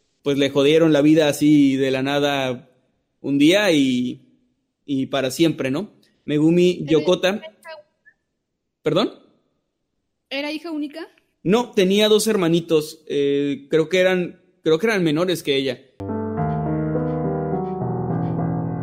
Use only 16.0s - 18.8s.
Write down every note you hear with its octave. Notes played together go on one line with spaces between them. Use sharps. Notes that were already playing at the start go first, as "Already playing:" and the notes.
Already playing: G2
A3
D#2
D#3
B3
G3
F#3
E1
A1
A1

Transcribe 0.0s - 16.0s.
pues le jodieron la vida así de la nada un día y y para siempre, ¿no? Megumi Yokota. ¿Perdón? ¿Era hija única? No, tenía dos hermanitos. Eh, creo que eran, creo que eran menores que ella.